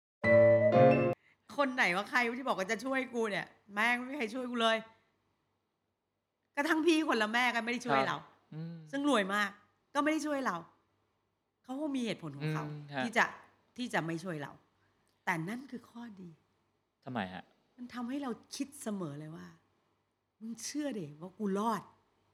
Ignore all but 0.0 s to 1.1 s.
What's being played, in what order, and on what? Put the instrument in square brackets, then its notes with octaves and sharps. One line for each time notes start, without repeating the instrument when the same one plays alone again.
[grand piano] A2 B6 [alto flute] D5
[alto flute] D#5
[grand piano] A#2 C#3 F4 [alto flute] C5
[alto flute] F4 [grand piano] E7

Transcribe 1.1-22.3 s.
คนไหนว่าใครที่บอกว่าจะช่วยกูเนี่ย แม่งไม่มีใครช่วยกูเลยกระทั่งพี่คนละแม่ก็ไม่ได้ช่วยครับเราอืมซึ่งรวยมากก็ไม่ได้ช่วยเราเขาก็มีเหตุผลของเขาอืมฮะที่จะที่จะไม่ช่วยเราแต่นั่นคือข้อดีทำไมฮะมันทำให้เราคิดเสมอเลยว่ามึงเชื่อเด็ว่ากูรอด